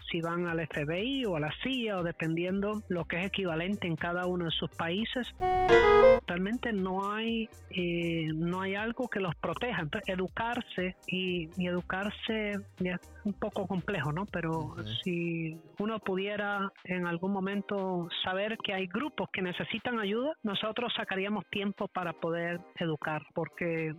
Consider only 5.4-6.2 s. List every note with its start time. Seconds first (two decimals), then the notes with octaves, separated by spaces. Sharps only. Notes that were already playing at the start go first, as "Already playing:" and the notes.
5.41 F#4
5.68 A#3 F4 B4
5.83 G#4
6.02 C5